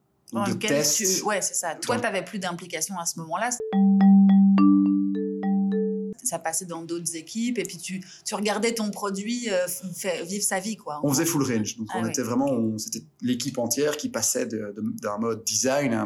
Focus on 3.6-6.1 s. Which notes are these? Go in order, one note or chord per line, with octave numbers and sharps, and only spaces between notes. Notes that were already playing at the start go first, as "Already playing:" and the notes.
Already playing: A4
G3
G3
G3
D4
D4
A4
G3
A4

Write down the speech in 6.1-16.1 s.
Ça passait dans d'autres équipes et puis tu, tu regardais ton produit euh, vivre sa vie, quoi. On faisait full range. Donc, ah on était vraiment, c'était l'équipe entière qui passait d'un mode design à un